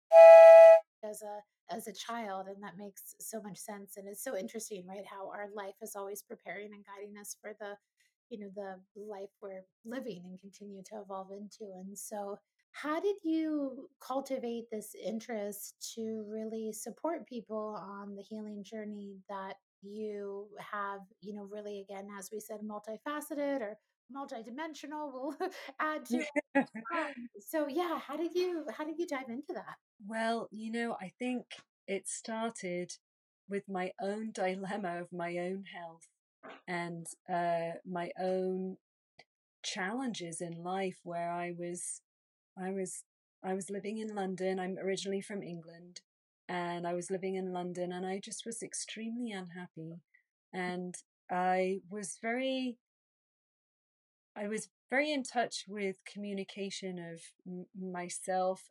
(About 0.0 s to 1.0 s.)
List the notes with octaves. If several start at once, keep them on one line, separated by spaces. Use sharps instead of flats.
E5 G#5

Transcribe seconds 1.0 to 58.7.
as a as a child and that makes so much sense and it's so interesting, right? How our life is always preparing and guiding us for the you know the life we're living and continue to evolve into. And so how did you cultivate this interest to really support people on the healing journey that you have, you know, really, again, as we said, multifaceted or multidimensional we'll add to. Um, so yeah how did you how did you dive into that well you know i think it started with my own dilemma of my own health and uh, my own challenges in life where i was I was I was living in London. I'm originally from England, and I was living in London, and I just was extremely unhappy, and I was very I was very in touch with communication of m- myself